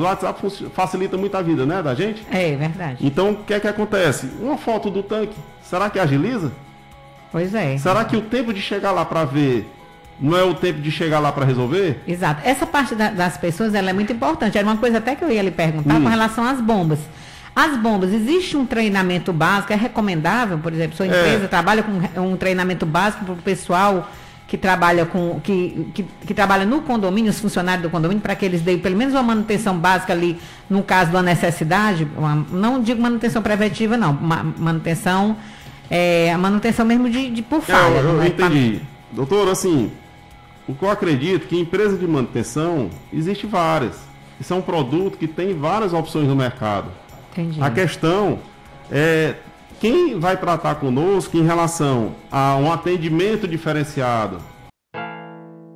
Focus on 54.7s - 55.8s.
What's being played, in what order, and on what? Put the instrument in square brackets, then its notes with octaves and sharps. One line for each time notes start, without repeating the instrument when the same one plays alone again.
[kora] E3 A3 D5 F5